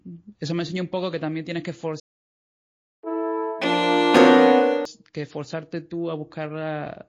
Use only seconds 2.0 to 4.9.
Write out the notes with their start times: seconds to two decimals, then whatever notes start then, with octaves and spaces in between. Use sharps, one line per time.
3.04 E4 A4
3.62 F3 A#3 D4
4.14 B3 C4 A#4 C#5 F5